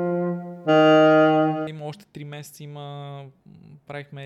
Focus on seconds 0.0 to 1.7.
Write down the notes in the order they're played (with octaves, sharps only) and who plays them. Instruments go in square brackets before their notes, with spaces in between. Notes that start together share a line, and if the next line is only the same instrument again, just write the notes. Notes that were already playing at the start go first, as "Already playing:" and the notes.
Already playing: [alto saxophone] F3
D#3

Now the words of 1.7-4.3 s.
има още 3 месеца, има, правихме